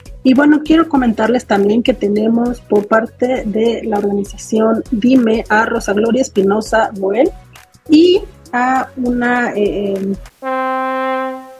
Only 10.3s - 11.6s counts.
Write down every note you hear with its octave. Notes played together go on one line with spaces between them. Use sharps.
C4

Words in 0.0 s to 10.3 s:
Y bueno, quiero comentarles también que tenemos por parte de la organización Dime a Rosa Gloria Espinosa Boel, y a una eh, em,